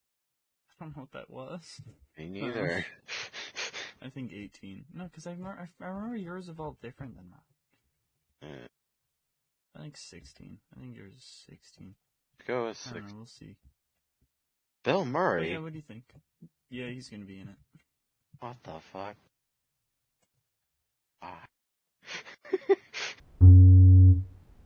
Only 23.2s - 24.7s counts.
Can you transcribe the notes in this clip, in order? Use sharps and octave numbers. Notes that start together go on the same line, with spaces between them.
F#2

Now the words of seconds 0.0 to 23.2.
I don't know what that was. Me neither. I think 18. No, because I remember, I remember yours evolved different than mine. Eh, I think 16. I think yours is 16. Go with I don't six. know, we'll see. Bill But Murray? yeah, what do you think? Yeah, he's gonna be in it. What the fuck? Ah.